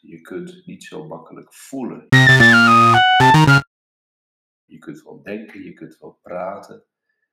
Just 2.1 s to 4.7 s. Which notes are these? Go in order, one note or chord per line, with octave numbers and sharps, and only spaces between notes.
C3 A#6
C3 A6
A#2 A6
F6
D#6
F#5
C3 A5
D#3 A#5
C#3 F6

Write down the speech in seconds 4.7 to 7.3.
Je kunt wel denken, je kunt wel praten.